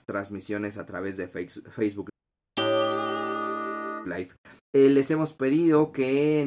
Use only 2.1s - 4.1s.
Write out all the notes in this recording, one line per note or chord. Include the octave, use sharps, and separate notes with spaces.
A2 D4 G4 D#5